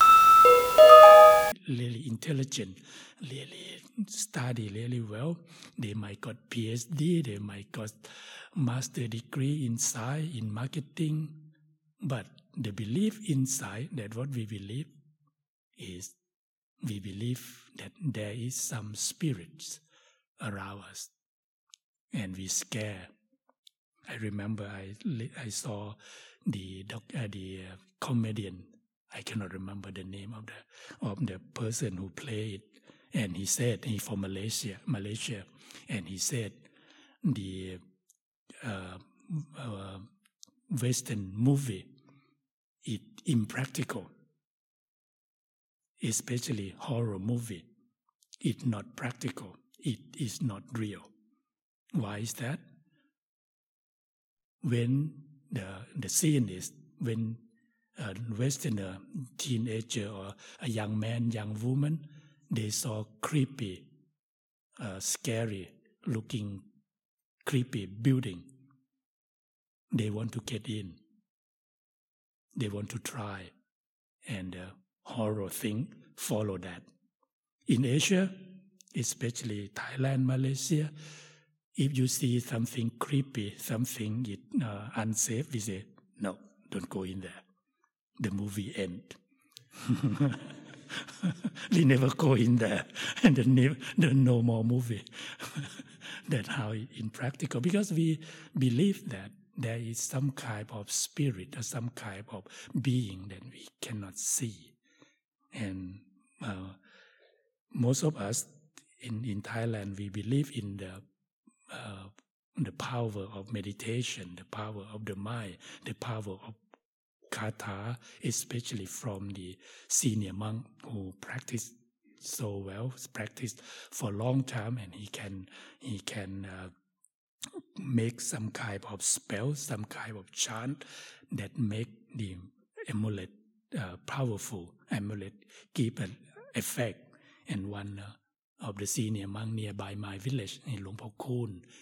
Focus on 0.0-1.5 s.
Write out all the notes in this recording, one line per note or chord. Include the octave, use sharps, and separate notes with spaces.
E6
B4
D#5
D#6
G#5